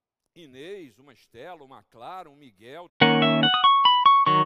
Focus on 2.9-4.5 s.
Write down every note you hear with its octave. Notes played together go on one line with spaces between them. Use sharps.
D#3 A#3 C#4 F#5
E5
F#5
D#6
C#6
B5
C#6
D#3 F#3 C#6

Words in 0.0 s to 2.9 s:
Inês, uma Estela, uma Clara, um Miguel,